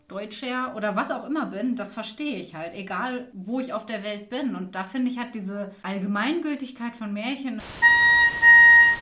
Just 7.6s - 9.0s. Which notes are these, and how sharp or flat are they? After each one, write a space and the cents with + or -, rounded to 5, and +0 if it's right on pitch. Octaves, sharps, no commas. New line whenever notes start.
A#5 +30
A#5 +15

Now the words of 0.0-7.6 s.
Deutscher oder was auch immer bin, das verstehe ich halt, egal wo ich auf der Welt bin. Und da finde ich, hat diese Allgemeingültigkeit von Märchen